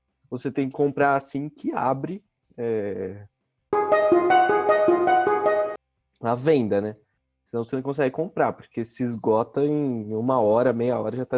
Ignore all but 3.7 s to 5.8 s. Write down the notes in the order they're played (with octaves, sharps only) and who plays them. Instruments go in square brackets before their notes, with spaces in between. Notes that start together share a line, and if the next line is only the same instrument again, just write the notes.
[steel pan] G#4
D#5
F4
F#5
G#4
D#5
F4
F#5
G#4
D#5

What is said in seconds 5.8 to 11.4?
a venda, né? Senão você não consegue comprar, porque se esgota em uma hora, meia hora já está